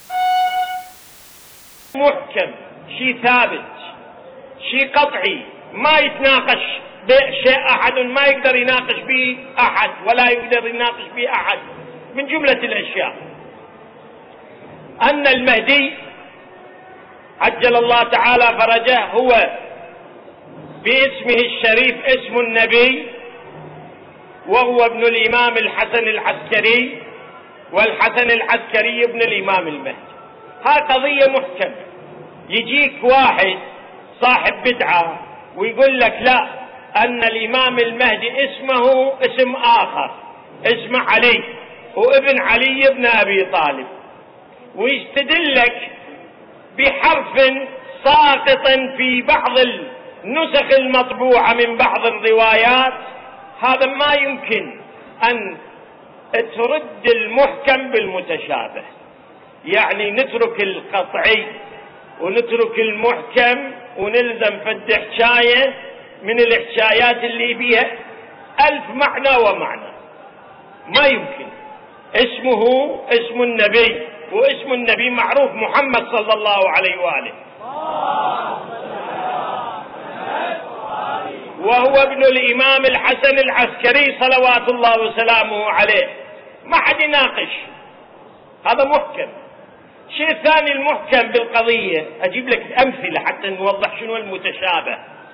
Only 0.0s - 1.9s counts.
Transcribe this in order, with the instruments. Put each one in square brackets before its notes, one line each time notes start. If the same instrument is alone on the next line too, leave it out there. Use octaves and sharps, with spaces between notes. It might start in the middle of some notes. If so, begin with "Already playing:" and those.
[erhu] F#5